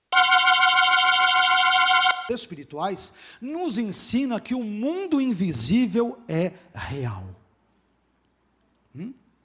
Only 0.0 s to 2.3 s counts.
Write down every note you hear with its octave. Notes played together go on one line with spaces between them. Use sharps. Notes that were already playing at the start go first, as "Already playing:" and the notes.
F#5 C6 F6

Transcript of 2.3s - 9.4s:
espirituais, nos ensina que o mundo invisível é real. Hum?